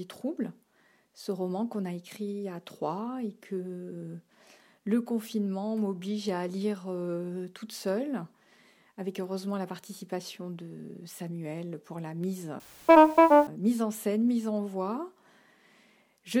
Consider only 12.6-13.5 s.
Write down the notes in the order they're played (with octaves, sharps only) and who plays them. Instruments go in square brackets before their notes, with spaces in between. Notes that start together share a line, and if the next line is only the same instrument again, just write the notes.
[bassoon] E4
D#4
E4
D4